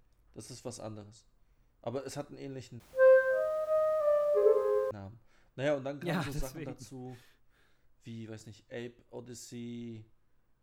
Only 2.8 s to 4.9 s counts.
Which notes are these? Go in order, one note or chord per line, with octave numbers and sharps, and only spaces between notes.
C5
D#5
D#5
D5
G#4 C5
A4
G#4